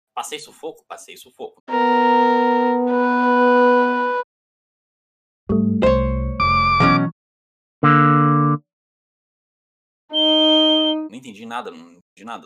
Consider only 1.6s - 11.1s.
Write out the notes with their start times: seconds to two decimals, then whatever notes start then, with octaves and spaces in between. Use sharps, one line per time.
1.70 B3 A#4
2.90 B4
5.49 G#2 G3 A3
5.83 C2 C5 C#5
6.40 F1 D6
6.80 B2 E3 F#3 C#4
7.83 D3 A#3
10.14 D#4 G7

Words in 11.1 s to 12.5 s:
Não entendi nada, não entendi nada.